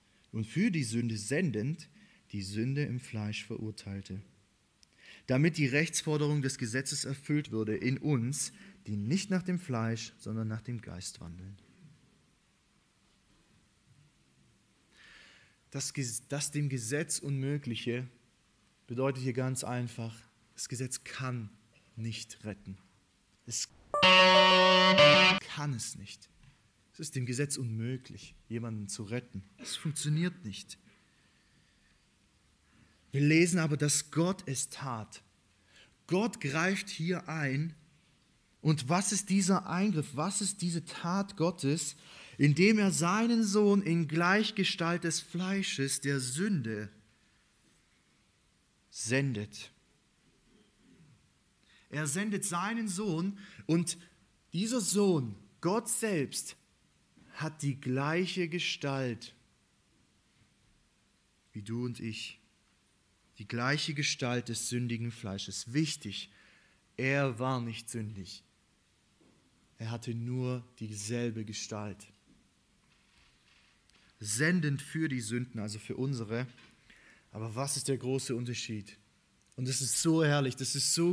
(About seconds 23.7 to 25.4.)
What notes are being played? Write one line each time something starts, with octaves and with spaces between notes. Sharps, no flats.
D5
F#3 C#5
C#5
D5
C#5
D3 D5
F#3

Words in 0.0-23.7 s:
und für die Sünde sendend, die Sünde im Fleisch verurteilte, damit die Rechtsforderung des Gesetzes erfüllt würde in uns, die nicht nach dem Fleisch, sondern nach dem Geist wandeln. Das, das dem Gesetz Unmögliche bedeutet hier ganz einfach, das Gesetz kann nicht retten. Es